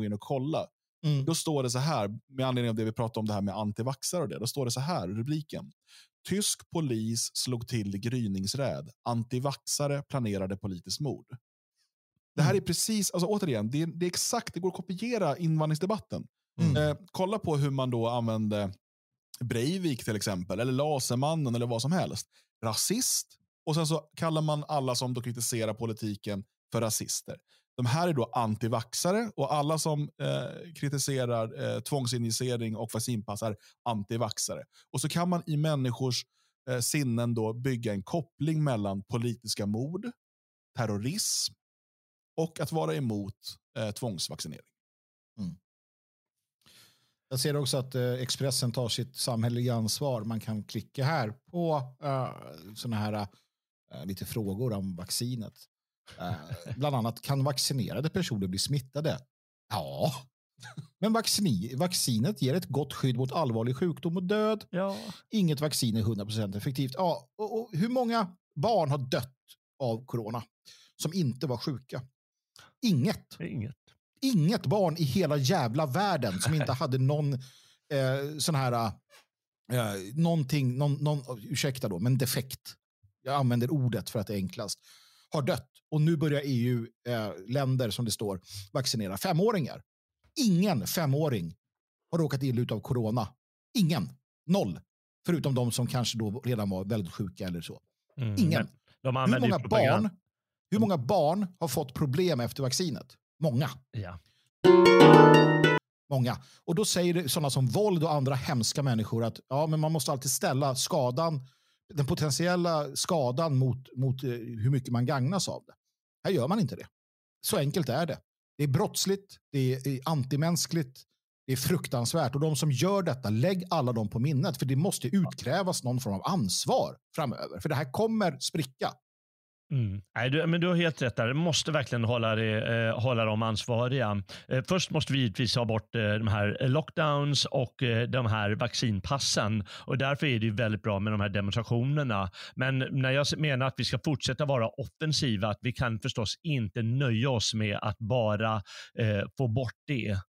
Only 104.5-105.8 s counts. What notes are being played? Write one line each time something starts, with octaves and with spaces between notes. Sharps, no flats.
F#3 F4
A#4 C#6
D#3 G#3 B3 D4
A4
A#5
A4 B4